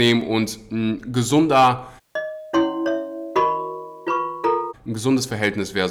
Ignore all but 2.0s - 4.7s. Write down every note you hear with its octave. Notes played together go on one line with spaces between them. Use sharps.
D#5
C#4 E4 C#5 F#5 C6
C#5 E5
F#4 A#4 D#5 B5 C#6
F4 B4 B5 C#6
F4 A4 A#4 A#5